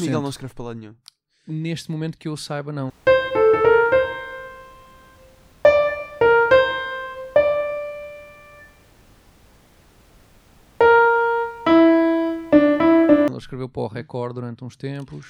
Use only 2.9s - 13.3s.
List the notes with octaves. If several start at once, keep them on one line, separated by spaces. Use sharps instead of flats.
C5
A4
A4
A#4
C5
D5
A#4
C5
D5
A#4
E4
D4
E4
D4